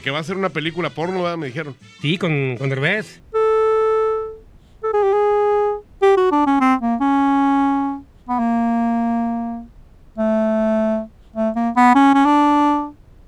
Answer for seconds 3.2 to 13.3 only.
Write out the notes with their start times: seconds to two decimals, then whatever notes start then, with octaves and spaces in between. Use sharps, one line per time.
3.35 A4
4.84 A4
4.94 G#4
5.03 G4
5.14 G#4
6.02 G4
6.17 F#4
6.32 D4
6.47 C#4
6.61 C4
6.82 A#3
7.01 C#4
8.29 B3
8.39 A#3
10.18 A3
11.36 A3
11.56 A#3
11.77 B3
11.96 C#4
12.15 C#4
12.26 D4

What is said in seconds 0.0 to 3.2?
que va a ser una película porno, ¿verdad? Me dijeron. Sí, con, con Derbez.